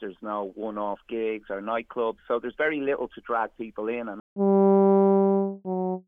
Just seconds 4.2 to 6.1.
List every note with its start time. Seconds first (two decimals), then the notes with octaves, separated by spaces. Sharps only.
4.39 G3
5.66 F#3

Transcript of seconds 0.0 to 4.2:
There's no one-off gigs or nightclubs, so there's very little to drag people in, and